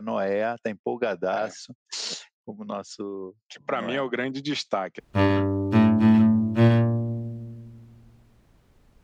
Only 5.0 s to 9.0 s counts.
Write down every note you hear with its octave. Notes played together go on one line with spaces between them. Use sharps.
G2
A2
A2
A#2